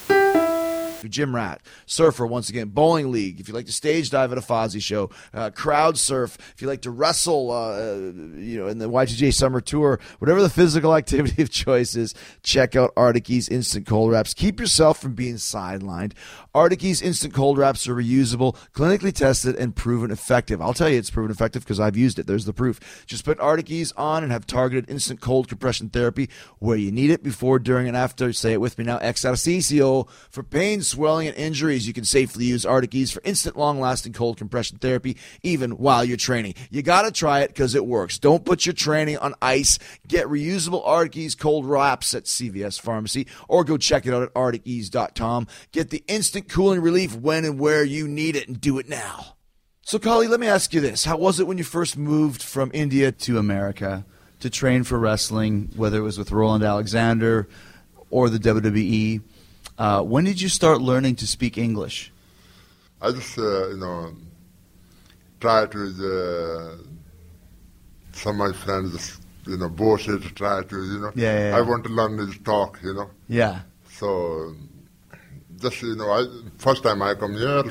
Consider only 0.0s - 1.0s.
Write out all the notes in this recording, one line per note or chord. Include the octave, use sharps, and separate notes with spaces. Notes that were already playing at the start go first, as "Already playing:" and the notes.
G4
E4